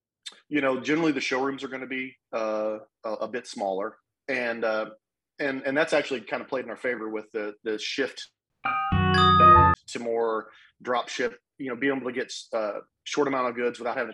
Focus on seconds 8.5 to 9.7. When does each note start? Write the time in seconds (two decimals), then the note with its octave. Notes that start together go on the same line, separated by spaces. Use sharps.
8.65 G5 D#6 F6
8.92 F#2 D#3 F#4
9.14 D#6 G#6
9.40 F4 B4 D#5
9.55 F2 C#3 A5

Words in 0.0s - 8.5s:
you know, generally the showrooms are going to be uh, a, a, bit smaller, and uh, and and that's actually kind of played in our favor with the the shift